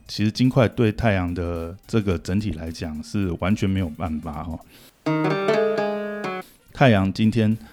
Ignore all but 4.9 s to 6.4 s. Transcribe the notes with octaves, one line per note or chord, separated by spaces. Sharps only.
D#3
F#3
G3
A3
G#3
G#3
F#3